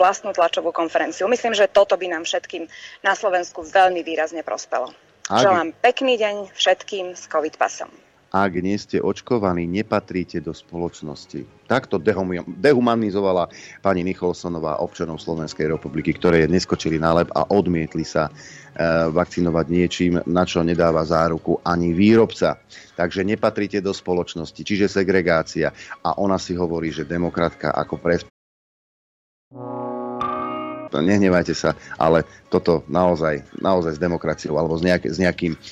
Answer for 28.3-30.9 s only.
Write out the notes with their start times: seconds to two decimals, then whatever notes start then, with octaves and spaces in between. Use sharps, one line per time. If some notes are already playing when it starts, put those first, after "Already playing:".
29.54 B2 C#4
30.21 D#4 D6